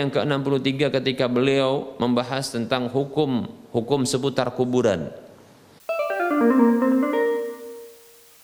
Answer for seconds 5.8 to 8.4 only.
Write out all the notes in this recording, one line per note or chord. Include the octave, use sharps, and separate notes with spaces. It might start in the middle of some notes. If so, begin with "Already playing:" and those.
E5
D5
G4
F4
D4
A#3
C4
A#3
C4
C4
D4
A#4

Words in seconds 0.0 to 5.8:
yang ke-63 ketika beliau membahas tentang hukum hukum seputar kuburan.